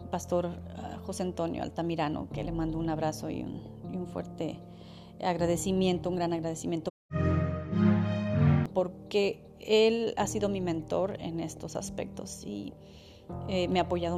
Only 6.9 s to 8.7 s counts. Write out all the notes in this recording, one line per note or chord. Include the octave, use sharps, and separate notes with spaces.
F2 C3 D#3 D#5
G#2 F3 G#3 D#5
D#5
F2 D3 G3 A#3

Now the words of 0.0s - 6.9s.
pastor ah, José Antonio Altamirano, que le mando un abrazo y un, fuerte agradecimiento, un gran agradecimiento,